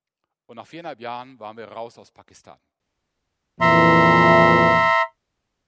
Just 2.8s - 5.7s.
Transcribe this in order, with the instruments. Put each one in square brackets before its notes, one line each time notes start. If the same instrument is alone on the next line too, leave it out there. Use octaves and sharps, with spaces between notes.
[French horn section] F2 A#2 E3 [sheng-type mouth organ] E5 A#5 C6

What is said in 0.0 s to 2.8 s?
Und nach viereinhalb Jahren waren wir raus aus Pakistan.